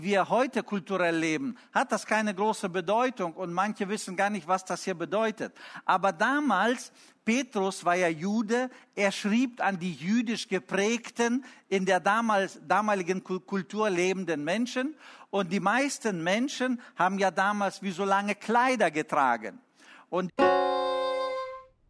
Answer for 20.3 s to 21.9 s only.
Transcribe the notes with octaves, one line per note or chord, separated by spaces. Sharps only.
C#4 F#4 C5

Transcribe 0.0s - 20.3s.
wir heute kulturell leben, hat das keine große Bedeutung und manche wissen gar nicht, was das hier bedeutet. Aber damals, Petrus war ja Jude, er schrieb an die jüdisch geprägten, in der damals, damaligen Kultur lebenden Menschen und die meisten Menschen haben ja damals wie so lange Kleider getragen. Und